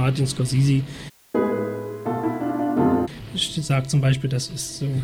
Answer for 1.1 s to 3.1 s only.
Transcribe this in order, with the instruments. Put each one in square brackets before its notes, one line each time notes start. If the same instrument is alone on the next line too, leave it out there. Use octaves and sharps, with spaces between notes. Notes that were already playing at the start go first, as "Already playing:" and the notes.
[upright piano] A2 G#3 G#4 B4
B2 A3 F4 A4
E4
D4 F4
D4 F4
F2 C3 F3 G#3 F4 A4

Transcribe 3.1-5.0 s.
sagt zum Beispiel, das ist so